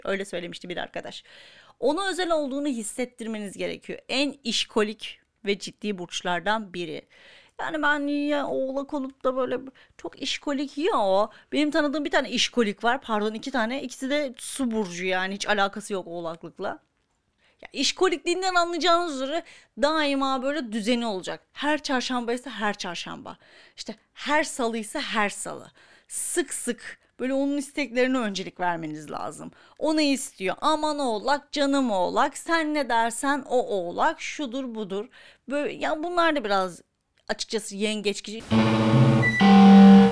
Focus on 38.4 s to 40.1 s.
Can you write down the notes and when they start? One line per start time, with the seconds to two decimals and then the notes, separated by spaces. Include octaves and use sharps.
38.52 A#2 A3
38.92 C3
39.22 B6
39.41 G3 A#4 F#5 G5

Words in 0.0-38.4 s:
Öyle söylemişti bir arkadaş. Ona özel olduğunu hissettirmeniz gerekiyor. En işkolik ve ciddi burçlardan biri. Yani ben ya oğlak olup da böyle çok işkolik ya o. Benim tanıdığım bir tane işkolik var. Pardon iki tane. İkisi de su burcu yani hiç alakası yok oğlaklıkla. Ya işkolikliğinden anlayacağınız üzere daima böyle düzeni olacak. Her çarşamba ise her çarşamba. İşte her salı ise her salı. Sık sık Böyle onun isteklerine öncelik vermeniz lazım. O ne istiyor? Aman oğlak, canım oğlak, sen ne dersen o oğlak, şudur budur. Böyle ya bunlar da biraz açıkçası yengeç